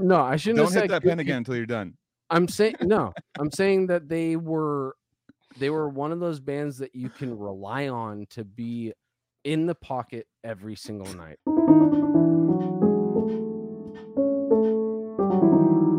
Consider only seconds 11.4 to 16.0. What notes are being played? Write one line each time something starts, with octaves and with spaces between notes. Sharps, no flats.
D#4
E4
D#3 D#4
D4
D4
D4
E3 E4
F#3 F#4
G#3 G#4
A3 A4
C#4 C#5
A3 A4
G3 G4
F#3 F#4
E3 E4
D#3 D#4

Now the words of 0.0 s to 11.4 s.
No, I shouldn't. Don't have hit said that pen again until you're done. I'm saying no. I'm saying that they were they were one of those bands that you can rely on to be in the pocket every single night.